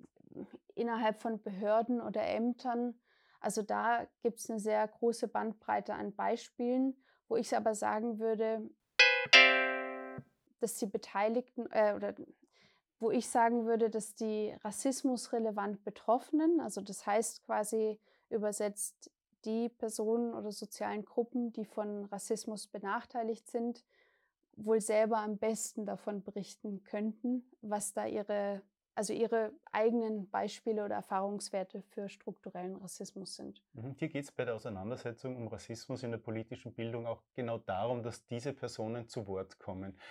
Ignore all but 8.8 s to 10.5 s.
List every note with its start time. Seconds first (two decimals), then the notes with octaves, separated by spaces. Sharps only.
8.99 B4 C5 G#5
9.33 C4 G4 C5 D5 E5 F5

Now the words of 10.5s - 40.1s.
dass die Beteiligten äh, oder wo ich sagen würde, dass die rassismusrelevant Betroffenen, also das heißt quasi übersetzt die Personen oder sozialen Gruppen, die von Rassismus benachteiligt sind, wohl selber am besten davon berichten könnten, was da ihre also ihre eigenen Beispiele oder Erfahrungswerte für strukturellen Rassismus sind. Mhm. Hier geht es bei der Auseinandersetzung um Rassismus in der politischen Bildung auch genau darum, dass diese Personen zu Wort kommen.